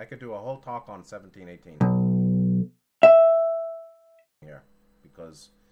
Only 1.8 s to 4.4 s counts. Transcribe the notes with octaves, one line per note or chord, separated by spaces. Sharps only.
B1
E5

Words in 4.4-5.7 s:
here because